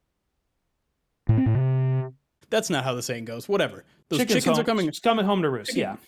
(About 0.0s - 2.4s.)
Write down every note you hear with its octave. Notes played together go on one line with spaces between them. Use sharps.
A2
C4
A2
C3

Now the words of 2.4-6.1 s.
That's not how the saying goes. Whatever. Those chickens, chickens home, are coming coming home to roost. Chicken, yeah.